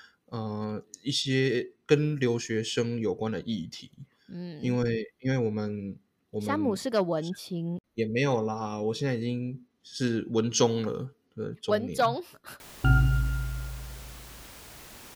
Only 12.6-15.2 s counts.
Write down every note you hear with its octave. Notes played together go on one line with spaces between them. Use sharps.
A1 C3 F6